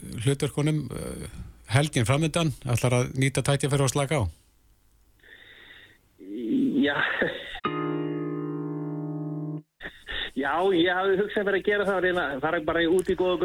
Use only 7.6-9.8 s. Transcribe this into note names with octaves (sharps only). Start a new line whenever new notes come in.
D#3 D4 F4 G#4 D#6